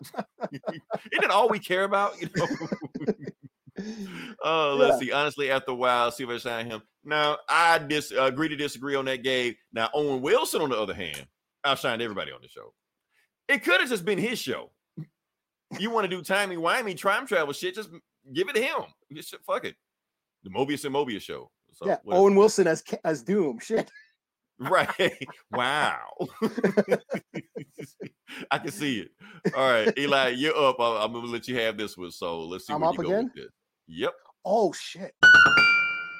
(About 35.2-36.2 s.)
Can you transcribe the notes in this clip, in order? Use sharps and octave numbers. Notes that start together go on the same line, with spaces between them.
F#6
F6
F6
D7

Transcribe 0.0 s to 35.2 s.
Isn't it all we care about? You know. Uh, let's see. Honestly, after a while, see if I sign him. Now, I dis- agree to disagree on that, Gabe. Now, Owen Wilson, on the other hand, outshined everybody on the show. It could have just been his show. You want to do timey wimey time travel shit? Just give it to him. Just fuck it. The Mobius and Mobius show. So, yeah, whatever. Owen Wilson as as Doom. Shit. Right. wow. I can see it. All right, Eli, you're up. I'm, gonna let you have this one. So let's see I'm up again? Yep. Oh shit.